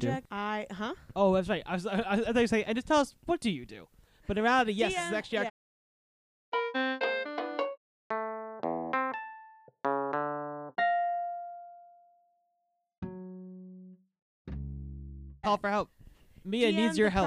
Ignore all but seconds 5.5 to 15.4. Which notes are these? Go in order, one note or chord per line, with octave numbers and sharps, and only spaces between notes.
A#4 B5
C4
G#3 A#3 C5
D4
E3 B3
C#5
A3
E2
C4
A5
C#3
D3
F5 A#6
F#3
C#2 E4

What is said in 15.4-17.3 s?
call for help. Mia DM needs your the help.